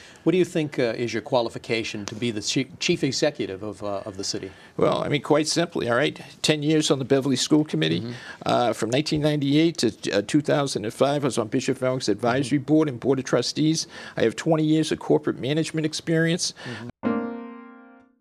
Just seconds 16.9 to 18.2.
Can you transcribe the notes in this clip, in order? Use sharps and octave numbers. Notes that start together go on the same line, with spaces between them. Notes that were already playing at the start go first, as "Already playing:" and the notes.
A#3 C4 D4